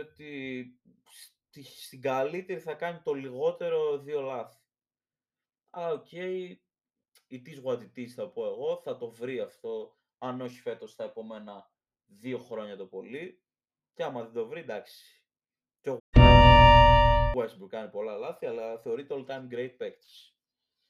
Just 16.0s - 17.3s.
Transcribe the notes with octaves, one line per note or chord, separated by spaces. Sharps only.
E1 A#1 B2 D5 A#5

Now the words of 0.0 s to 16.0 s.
ότι στην καλύτερη θα κάνει το λιγότερο δύο λάθη. Αλλά ok, okay, it is what it is θα πω εγώ, θα το βρει αυτό, αν όχι φέτος τα επόμενα δύο χρόνια το πολύ. Και άμα δεν το βρει, εντάξει. Και ο